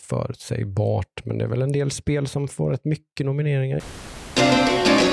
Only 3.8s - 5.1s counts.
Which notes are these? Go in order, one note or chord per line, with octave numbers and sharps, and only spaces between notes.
C3 C4 D4 F5
C4
F#4
F2 G#3 C#4 D#4 D5
F#3 G4 C#5